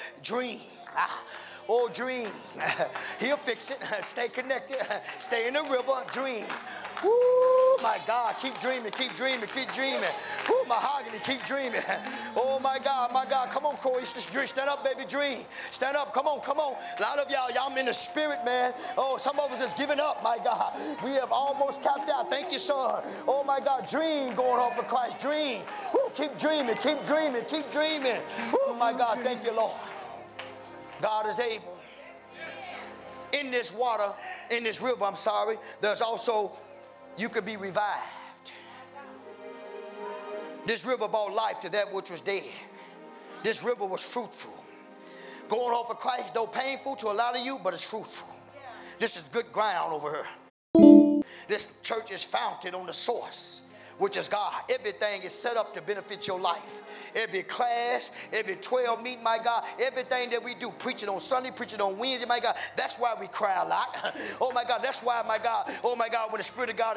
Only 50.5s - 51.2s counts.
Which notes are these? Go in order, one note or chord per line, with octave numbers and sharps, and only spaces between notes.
G#3 D4 E4